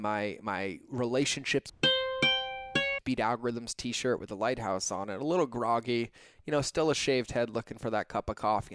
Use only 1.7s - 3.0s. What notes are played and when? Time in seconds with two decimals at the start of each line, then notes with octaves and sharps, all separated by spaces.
1.83 C5
2.22 G5
2.75 C#5